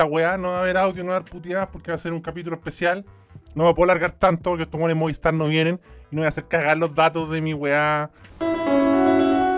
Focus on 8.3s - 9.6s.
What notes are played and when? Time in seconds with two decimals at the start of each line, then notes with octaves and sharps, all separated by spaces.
8.41 E4
8.54 E4
8.67 C#4
8.80 E4
8.93 F#4
9.06 E4
9.19 E4
9.32 F#4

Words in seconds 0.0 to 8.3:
weá no va a haber audio, no va a haber puteadas porque va a ser un capítulo especial no me puedo largar tanto porque estos buenos Movistar no vienen y no voy a hacer cagar los datos de mi weá